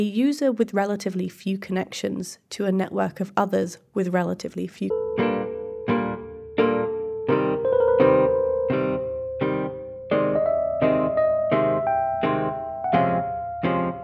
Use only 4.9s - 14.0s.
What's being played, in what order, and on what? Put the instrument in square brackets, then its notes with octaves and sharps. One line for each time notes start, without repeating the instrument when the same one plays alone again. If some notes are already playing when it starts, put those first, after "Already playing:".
Already playing: [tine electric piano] A4 B4
[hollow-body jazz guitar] A#2 G3 A#3 D4
A#2 G3 A#3 D4
[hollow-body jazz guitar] A#2 G3 A#3 D4 [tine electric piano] A4
[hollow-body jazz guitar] C3 D#3 G3 [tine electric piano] A#4
[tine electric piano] C5
B4
A#4
B4
[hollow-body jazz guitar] C3 D#3 G3 [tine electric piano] C5
[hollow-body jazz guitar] C3 D#3 G3
C3 D#3 G3
[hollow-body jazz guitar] C3 D#3 G#3 C4 [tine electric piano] D5
[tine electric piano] D#5
E5
[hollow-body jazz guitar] C3 D#3 G#3 C4 [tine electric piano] D#5
[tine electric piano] D#5
[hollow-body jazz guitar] C3 D#3 G#3 C4 [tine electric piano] E5
[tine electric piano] G5
[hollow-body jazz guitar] C3 D#3 G#3 C4
[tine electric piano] F#5
[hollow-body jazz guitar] F2 C3 F3 G#3 C#4 [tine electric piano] F5
[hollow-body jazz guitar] F2 C3 F3 G#3 C#4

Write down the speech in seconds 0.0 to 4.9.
user with relatively few connections to a network of others with relatively few